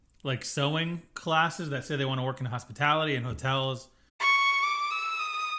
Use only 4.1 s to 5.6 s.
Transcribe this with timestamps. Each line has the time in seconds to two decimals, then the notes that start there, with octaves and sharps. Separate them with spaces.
4.20 C#6
4.63 D6
4.91 E6
5.19 D#6